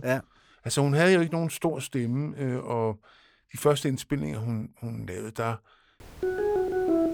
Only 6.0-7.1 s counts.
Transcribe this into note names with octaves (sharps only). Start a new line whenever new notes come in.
F#4
G#4
F#4
F#4
E4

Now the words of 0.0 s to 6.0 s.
ja, Altså, hun havde jo ikke nogen stor stemme, øh, og de første indspilninger, hun, hun lavede, der,